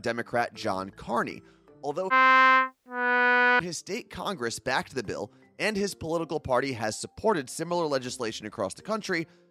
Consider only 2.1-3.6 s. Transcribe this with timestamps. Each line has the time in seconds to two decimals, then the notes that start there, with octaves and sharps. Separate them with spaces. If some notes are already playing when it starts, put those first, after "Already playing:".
Already playing: C4
2.88 B3